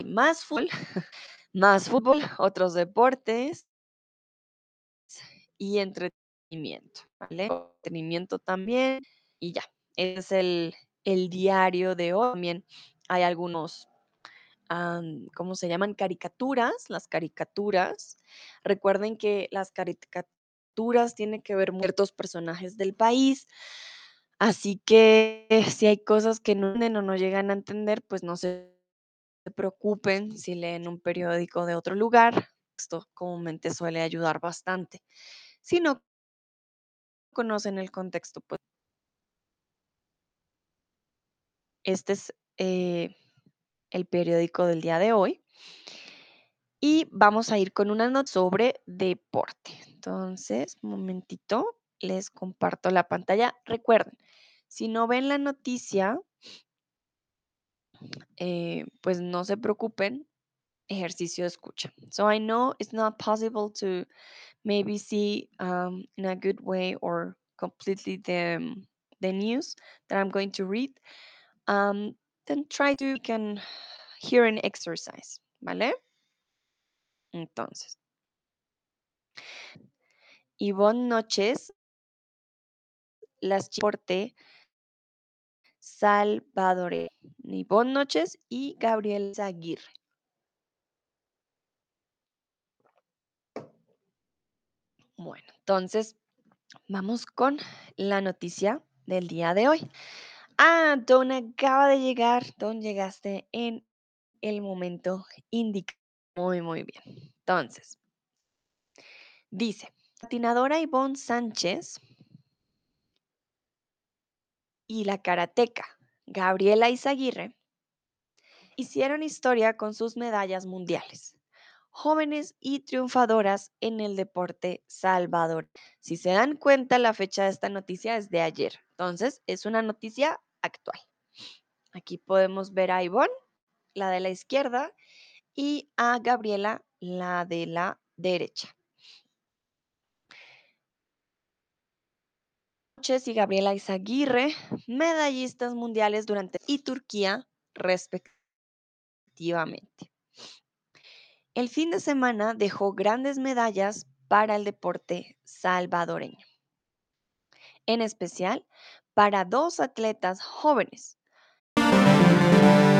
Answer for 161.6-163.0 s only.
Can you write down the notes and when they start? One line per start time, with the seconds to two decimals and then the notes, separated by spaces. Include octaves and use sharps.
161.77 A#3 D4
161.92 G3 C4
162.05 D3 G3
162.20 F3
162.30 D3
162.41 F3
162.52 D3 G3
162.63 D3 G3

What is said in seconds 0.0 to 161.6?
más fútbol, más fútbol, otros deportes y entretenimiento. Entretenimiento también y ya. Es el, el diario de hoy. También hay algunos, ¿cómo se llaman? Caricaturas, las caricaturas. Recuerden que las caricaturas tienen que ver con ciertos personajes del país. Así que si hay cosas que no entienden o no llegan a entender, pues no se preocupen si leen un periódico de otro lugar. Esto comúnmente suele ayudar bastante. Si no conocen el contexto, pues este es eh, el periódico del día de hoy. Y vamos a ir con una nota sobre deporte. Entonces, momentito, les comparto la pantalla. Recuerden, si no ven la noticia, eh, pues no se preocupen, ejercicio escucha. So I know it's not possible to maybe see um, in a good way or completely the, the news that I'm going to read. Um, then try to can hear an exercise, ¿vale? Entonces, Ivonne Noches, las porte Salvador, Ivonne Noches y Gabriel Aguirre. Bueno, entonces vamos con la noticia del día de hoy. Ah, Don acaba de llegar. Don llegaste en el momento indicado. Muy, muy bien. Entonces, dice, patinadora Ivonne Sánchez y la karateca Gabriela Izaguirre hicieron historia con sus medallas mundiales, jóvenes y triunfadoras en el deporte salvador. Si se dan cuenta, la fecha de esta noticia es de ayer, entonces es una noticia actual. Aquí podemos ver a Ivonne, la de la izquierda, y a Gabriela, la de la derecha. Y Gabriela Izaguirre, medallistas mundiales durante y Turquía, respectivamente. El fin de semana dejó grandes medallas para el deporte salvadoreño, en especial para dos atletas jóvenes